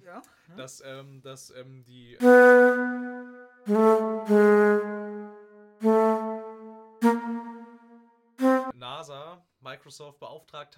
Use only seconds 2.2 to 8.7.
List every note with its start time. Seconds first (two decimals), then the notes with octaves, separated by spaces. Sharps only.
2.21 B3
3.67 G#3
3.75 A3
4.27 G#3
5.82 A3
7.02 A#3
8.40 C4